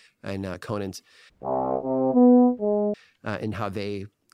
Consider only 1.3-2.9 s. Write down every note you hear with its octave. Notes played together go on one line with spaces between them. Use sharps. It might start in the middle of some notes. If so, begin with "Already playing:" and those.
C2
C3
B3
G#3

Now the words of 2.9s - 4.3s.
uh, and how they